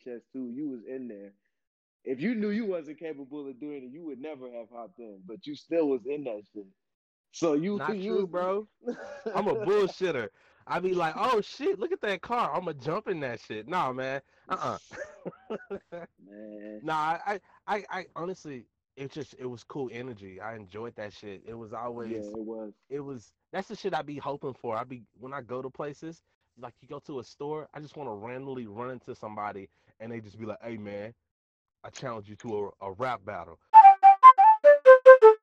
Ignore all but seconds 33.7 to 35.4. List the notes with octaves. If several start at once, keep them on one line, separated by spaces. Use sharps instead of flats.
A5
G5
G5
C6
G5
A5
D5
C5
C5
A4